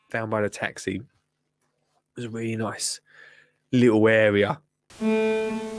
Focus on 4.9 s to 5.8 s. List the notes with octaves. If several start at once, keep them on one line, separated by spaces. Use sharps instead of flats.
A3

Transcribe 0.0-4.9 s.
Down by the taxi. There's a really nice little area